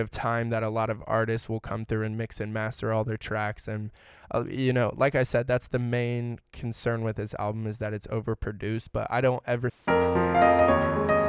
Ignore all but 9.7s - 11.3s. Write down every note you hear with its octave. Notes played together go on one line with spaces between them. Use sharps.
F2 A#4
F3
F5
F2 D#5
D#5
D#2 C#5
G#3
D#5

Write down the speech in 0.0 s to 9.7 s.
of time that a lot of artists will come through and mix and master all their tracks. And uh, you know like i said that's the main concern with this album is that it's overproduced. But i don't ever